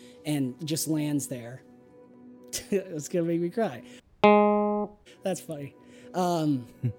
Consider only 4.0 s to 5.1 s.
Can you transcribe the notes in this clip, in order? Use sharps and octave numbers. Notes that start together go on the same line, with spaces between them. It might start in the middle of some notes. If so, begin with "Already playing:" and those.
G#3